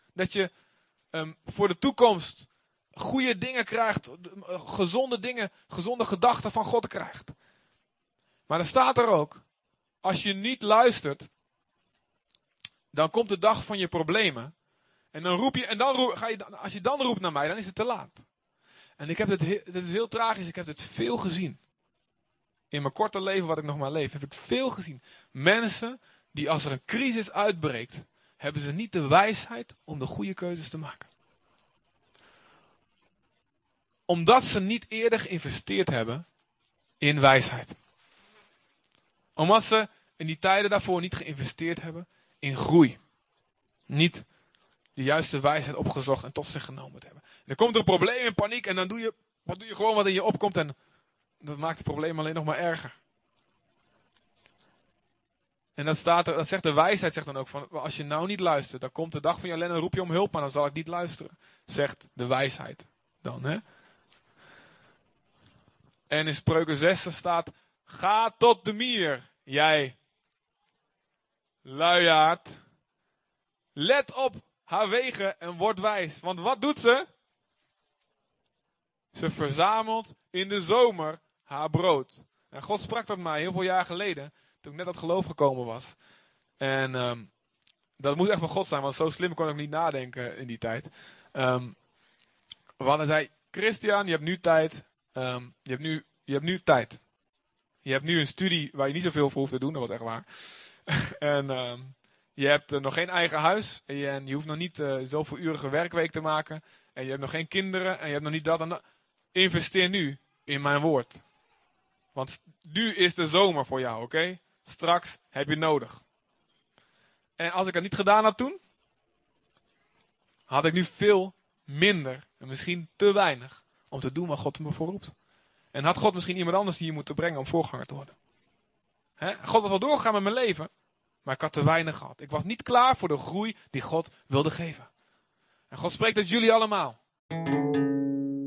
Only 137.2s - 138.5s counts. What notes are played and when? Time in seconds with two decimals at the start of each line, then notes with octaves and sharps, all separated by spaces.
137.31 E3
137.46 C#3
137.52 D3
137.74 C#3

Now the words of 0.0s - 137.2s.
Dat je um, voor de toekomst goede dingen krijgt. Gezonde dingen, gezonde gedachten van God krijgt. Maar er staat er ook. Als je niet luistert, dan komt de dag van je problemen. En dan roep je, en dan roep, ga je, als je dan roept naar mij, dan is het te laat. En ik heb het, het is heel tragisch, ik heb het veel gezien. In mijn korte leven, wat ik nog maar leef, heb ik veel gezien. Mensen die als er een crisis uitbreekt, hebben ze niet de wijsheid om de goede keuzes te maken. Omdat ze niet eerder geïnvesteerd hebben in wijsheid. Omdat ze in die tijden daarvoor niet geïnvesteerd hebben in groei. Niet de juiste wijsheid opgezocht en tot zich genomen hebben. En dan komt er een probleem in paniek en dan doe je, wat doe je gewoon wat in je opkomt en dat maakt het probleem alleen nog maar erger. En dat, staat er, zegt de wijsheid zegt dan ook van, als je nou niet luistert, dan komt de dag van je ellende en roep je om hulp, maar dan zal ik niet luisteren. Zegt de wijsheid dan, hè. En in Spreuken 6 staat, ga tot de mier, jij luiaard. Let op haar wegen en word wijs. Want wat doet ze? Ze verzamelt in de zomer haar brood. En God sprak dat mij heel veel jaar geleden, toen ik net dat geloof gekomen was. En um, dat moet echt van God zijn, want zo slim kon ik niet nadenken in die tijd. Um, want hij zei, Christian, je hebt nu tijd. Um, je, hebt nu, je hebt nu tijd. Je hebt nu een studie waar je niet zoveel voor hoeft te doen, dat was echt waar. en um, je hebt uh, nog geen eigen huis. En je, hoeft nog niet uh, zoveel urige werkweek te maken. En je hebt nog geen kinderen. En je hebt nog niet dat en. Investeer nu in mijn woord. Want nu is de zomer voor jou, oké? Straks heb je nodig. En als ik het niet gedaan had toen, had ik nu veel minder en misschien te weinig om te doen wat God me voorroept. En had God misschien iemand anders hier moeten brengen om voorganger te worden. God was wel doorgegaan met mijn leven, maar ik had te weinig gehad. Ik was niet klaar voor de groei die God wilde geven. En God spreekt tot jullie allemaal.